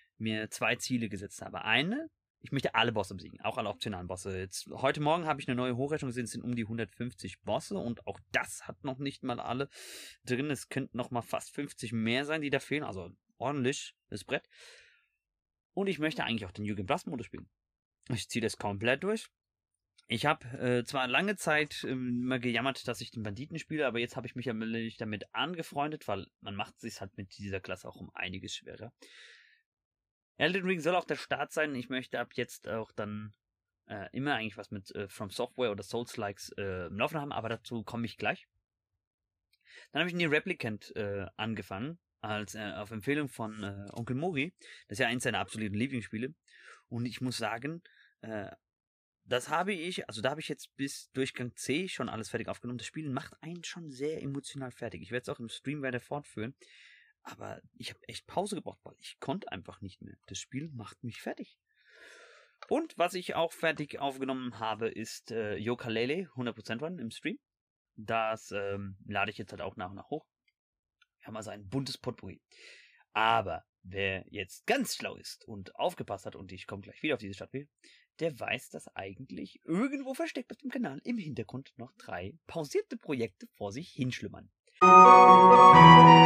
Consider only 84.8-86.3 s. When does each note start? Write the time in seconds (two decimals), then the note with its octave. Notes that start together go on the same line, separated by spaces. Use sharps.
84.81 F#3 D#6
85.05 B3 C#6
85.27 F#3 C#6
85.50 B3 D#6
85.56 C#6
85.73 E2 B5
85.96 B3
86.03 B5
86.07 A#5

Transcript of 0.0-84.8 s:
mir zwei Ziele gesetzt habe. Eine ich möchte alle Bosse besiegen, auch alle optionalen Bosse. Jetzt, heute Morgen habe ich eine neue Hochrechnung gesehen, es sind um die 150 Bosse und auch das hat noch nicht mal alle drin. Es könnten noch mal fast 50 mehr sein, die da fehlen, also ordentlich das Brett. Und ich möchte eigentlich auch den Jürgen Blast Modus spielen. Ich ziehe das komplett durch. Ich habe äh, zwar lange Zeit äh, immer gejammert, dass ich den Banditen spiele, aber jetzt habe ich mich ja damit angefreundet, weil man macht sich halt mit dieser Klasse auch um einiges schwerer. Elden Ring soll auch der Start sein. Ich möchte ab jetzt auch dann äh, immer eigentlich was mit äh, From Software oder Souls-Likes äh, im Laufen haben, aber dazu komme ich gleich. Dann habe ich die Replicant äh, angefangen, als äh, auf Empfehlung von äh, Onkel Mori. Das ist ja eins seiner absoluten Lieblingsspiele. Und ich muss sagen, äh, das habe ich, also da habe ich jetzt bis Durchgang C schon alles fertig aufgenommen. Das Spiel macht einen schon sehr emotional fertig. Ich werde es auch im Stream weiter fortführen. Aber ich habe echt Pause gebraucht, weil ich konnte einfach nicht mehr. Das Spiel macht mich fertig. Und was ich auch fertig aufgenommen habe, ist äh, Yokalele 100% Run im Stream. Das ähm, lade ich jetzt halt auch nach und nach hoch. Wir haben also ein buntes Potpourri. Aber wer jetzt ganz schlau ist und aufgepasst hat, und ich komme gleich wieder auf diese Stadtbild, der weiß, dass eigentlich irgendwo versteckt auf dem Kanal im Hintergrund noch drei pausierte Projekte vor sich hinschlummern.